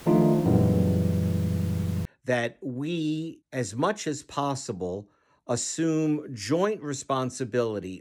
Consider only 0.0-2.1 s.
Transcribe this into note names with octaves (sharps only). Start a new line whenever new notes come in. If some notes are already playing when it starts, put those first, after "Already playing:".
D#3 F3 A3 D4 D#4 F4
F#2 A#2 E3 G3 G#3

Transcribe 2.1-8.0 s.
that we, as much as possible, assume joint responsibility